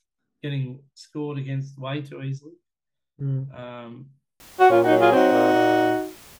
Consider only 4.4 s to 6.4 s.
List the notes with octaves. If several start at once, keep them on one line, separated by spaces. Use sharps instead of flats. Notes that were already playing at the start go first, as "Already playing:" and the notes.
F#4
A#2 C#4 F4
D#4 F#4
F#3
F4 G#4
C4 D#4 F#4
A#2
A#2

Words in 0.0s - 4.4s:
getting scored against way too easily. Mm. Um,